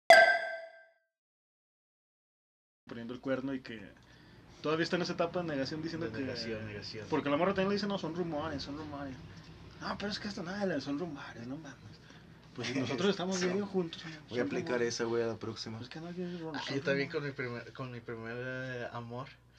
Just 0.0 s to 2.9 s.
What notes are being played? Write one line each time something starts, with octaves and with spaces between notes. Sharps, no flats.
E5 G6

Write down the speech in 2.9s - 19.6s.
poniendo el cuerno y que todavía está en esa etapa de negación diciendo De que... negación, negación. Porque la morra también le dice, no, son rumores, son rumores. No, pero es que esto nada, son rumores, no mames. Pues nosotros estamos viviendo juntos. Voy a aplicar esa, güey, a la próxima. Pues que no, yo, Ah, yo también con mi primer, con mi primer eh, amor,